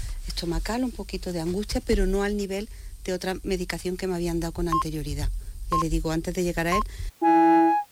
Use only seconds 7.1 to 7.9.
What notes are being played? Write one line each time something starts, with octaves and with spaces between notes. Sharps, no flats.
E4 G#5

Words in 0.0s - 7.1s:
estomacal, un poquito de angustia, pero no al nivel de otra medicación que me habían dado con anterioridad. Ya le digo, antes de llegar a él,